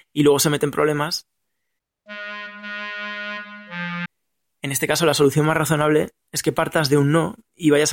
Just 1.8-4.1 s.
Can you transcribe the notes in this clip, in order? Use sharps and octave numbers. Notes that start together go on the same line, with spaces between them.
G#3
G#3
F3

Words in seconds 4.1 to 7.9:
en este caso la solución más razonable es que partas de un no y vayas